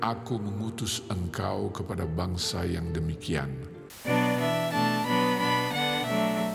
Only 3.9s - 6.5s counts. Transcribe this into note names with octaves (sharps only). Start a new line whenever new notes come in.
B2 F#3 B3 D4 D5
E3 D4 E5
B2 A3 D4 A5
B2 F#3 B3 D4 B5
B2 B3 D4 B5
D3 B3 D4 F#5
B2 F#3 A3 D4 E5